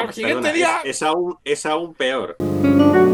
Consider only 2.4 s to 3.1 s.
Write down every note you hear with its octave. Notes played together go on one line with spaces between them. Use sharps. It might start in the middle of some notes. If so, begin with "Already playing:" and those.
Already playing: G2 D3 F3 G#3
C#4
D4
B2 F#3 A3 F#4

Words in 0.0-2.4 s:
al siguiente perdona, día. Es, es aún, es aún peor.